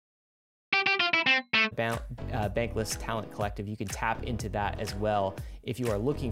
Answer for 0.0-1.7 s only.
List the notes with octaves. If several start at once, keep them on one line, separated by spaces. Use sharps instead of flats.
G4
G4
F4
E4
C4
A3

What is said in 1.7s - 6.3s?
Ban- uh, Bankless Talent Collective. You can tap into that as well if you are looking